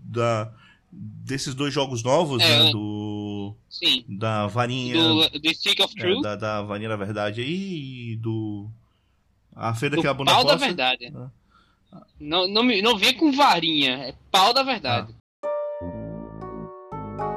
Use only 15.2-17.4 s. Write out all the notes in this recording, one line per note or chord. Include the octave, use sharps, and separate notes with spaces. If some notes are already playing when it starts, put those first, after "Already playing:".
A#4 D5
F2
A1
F#4
G#1 A4
G#3 F#4